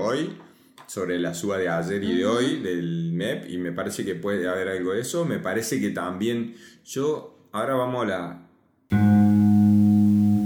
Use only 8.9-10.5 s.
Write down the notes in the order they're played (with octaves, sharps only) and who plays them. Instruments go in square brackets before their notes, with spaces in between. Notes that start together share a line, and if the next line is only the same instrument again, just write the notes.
[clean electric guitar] G#2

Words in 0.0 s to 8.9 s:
hoy sobre la suba de ayer y de hoy del MEP y me parece que puede haber algo de eso. Me parece que también yo, ahora vamos a, la-